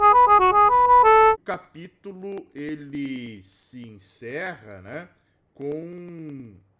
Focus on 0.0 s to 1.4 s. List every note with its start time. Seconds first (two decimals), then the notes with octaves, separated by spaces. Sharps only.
0.01 G#4
0.14 B4
0.28 G#4
0.39 F#4
0.52 G#4
0.69 B4
0.87 B4
1.04 A4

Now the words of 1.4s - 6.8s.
capítulo ele se encerra né, com,